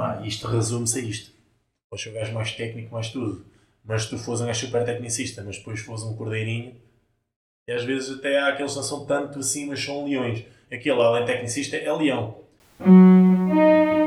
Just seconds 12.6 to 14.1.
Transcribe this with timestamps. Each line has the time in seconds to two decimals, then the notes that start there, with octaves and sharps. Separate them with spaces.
12.83 F#3
13.49 D#4